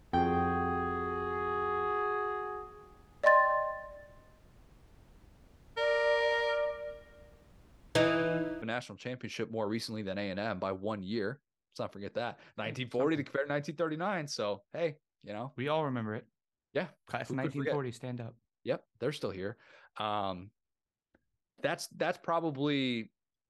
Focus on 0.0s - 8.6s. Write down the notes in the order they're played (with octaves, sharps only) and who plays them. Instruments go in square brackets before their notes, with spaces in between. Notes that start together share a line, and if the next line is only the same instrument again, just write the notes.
[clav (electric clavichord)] F2 [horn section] F#4 G#4 [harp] G5
[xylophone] D5 D#5 G5 C6 A6
[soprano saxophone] A#4 [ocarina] D5
[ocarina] D5
[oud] E3 D#4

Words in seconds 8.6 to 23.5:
a national championship more recently than A and M by one year. Let's not forget that 1940 to compare to 1939. So hey, you know we all remember it. Yeah, class 1940, stand up. Yep, they're still here. Um, that's that's probably